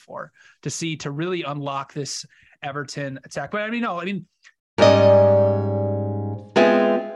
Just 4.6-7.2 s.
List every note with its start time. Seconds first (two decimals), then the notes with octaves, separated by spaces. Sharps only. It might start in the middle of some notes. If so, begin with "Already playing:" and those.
4.78 G#2 G3 C#4 D5 D#5
6.56 G#3 B3 C4 F4 G#4 E5